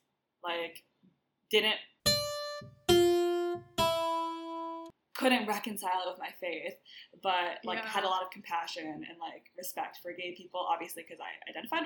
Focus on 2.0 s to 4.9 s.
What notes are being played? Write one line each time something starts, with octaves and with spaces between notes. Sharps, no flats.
D5
F4
E4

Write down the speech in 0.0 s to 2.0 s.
like didn't